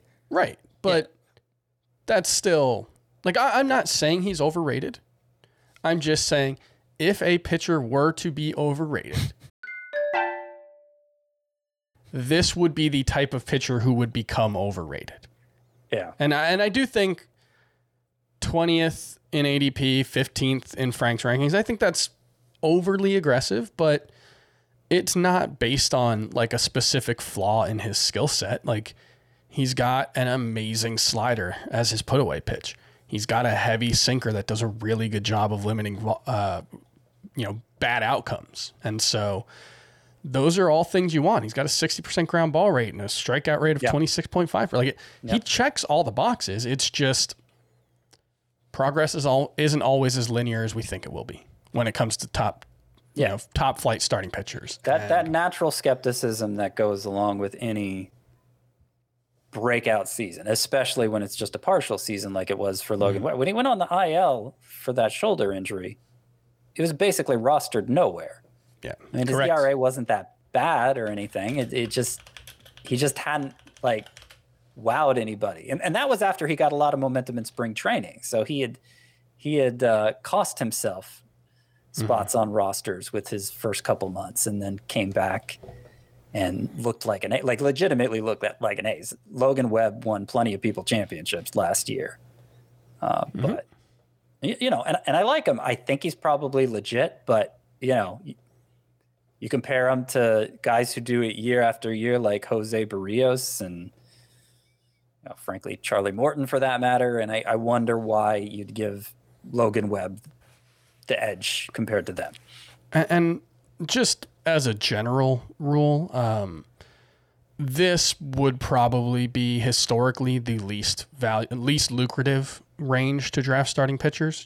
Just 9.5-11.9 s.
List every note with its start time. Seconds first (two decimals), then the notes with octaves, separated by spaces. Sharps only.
9.63 F#6 C7
9.93 D5 G#6
10.14 F4 G5 A5 B6 E7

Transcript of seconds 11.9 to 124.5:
this would be the type of pitcher who would become overrated. Yeah. And I, and I do think 20th in ADP, 15th in Frank's rankings, I think that's overly aggressive, but it's not based on like a specific flaw in his skill set. Like he's got an amazing slider as his put away pitch. He's got a heavy sinker that does a really good job of limiting, uh, you know, bad outcomes. And so those are all things you want. He's got a 60% ground ball rate and a strikeout rate of yep. 26.5. Like yep. he checks all the boxes. It's just progress is all isn't always as linear as we think it will be when it comes to top yeah. you know, top flight starting pitchers. That and that natural skepticism that goes along with any breakout season, especially when it's just a partial season like it was for Logan. Mm-hmm. When he went on the IL for that shoulder injury, it was basically rostered nowhere. Yeah, I mean, his Correct. ERA wasn't that bad or anything. It, it just he just hadn't like wowed anybody, and and that was after he got a lot of momentum in spring training. So he had he had uh, cost himself spots mm-hmm. on rosters with his first couple months, and then came back and looked like an A, like legitimately looked like an ace. Logan Webb won plenty of people championships last year, uh, mm-hmm. but you, know, and, and I like him. I think he's probably legit, but you know, you, you compare him to guys who do it year after year, like Jose Berrios and you know, frankly, Charlie Morton for that matter. And I, I wonder why you'd give Logan Webb the edge compared to them. And, and just as a general rule, um, this would probably be historically the least value, least lucrative range to draft starting pitchers.